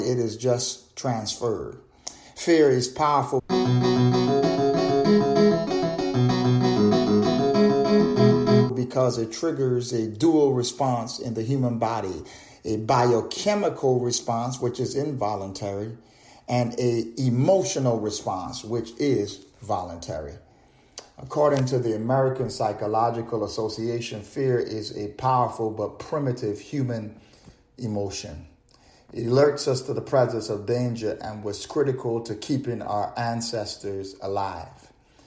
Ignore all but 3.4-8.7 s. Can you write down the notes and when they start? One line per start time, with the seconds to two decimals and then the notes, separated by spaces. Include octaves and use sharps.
3.50 F#3 B3 F#4
3.65 B2
3.81 F#3 B3 F#4
3.96 B2
4.12 F#3 B3 F#4
4.28 C#3
4.43 E3 C#4 F#4
4.58 C#3
4.74 E3 C#4 F#4
4.89 C#3
5.05 E3 G#3 E4
5.21 C#3
5.36 E3 G#3 E4
5.51 E3
5.67 C#4 F#4
5.83 E3
5.99 C#4 F#4
6.14 B2
6.29 F#3 B3 F#4
6.45 B2
6.61 F#3 B3 F#4
6.76 G#2
6.91 E3 B3 F#4
7.07 G#2
7.22 E3 B3 F#4
7.39 C#3
7.54 G#3 C#4 E4
7.70 C#3
7.85 G#3 C#4 E4
8.00 E2
8.16 B2 G#3 E4
8.31 E2
8.47 B2 G#3 E4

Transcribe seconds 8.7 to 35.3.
because it triggers a dual response in the human body a biochemical response, which is involuntary, and a emotional response, which is voluntary. According to the American Psychological Association, fear is a powerful but primitive human emotion. It alerts us to the presence of danger and was critical to keeping our ancestors alive.